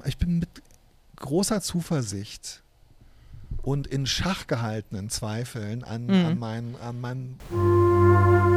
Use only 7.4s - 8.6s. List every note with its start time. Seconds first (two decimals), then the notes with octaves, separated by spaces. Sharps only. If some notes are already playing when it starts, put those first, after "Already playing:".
7.51 G2 F4
7.92 G2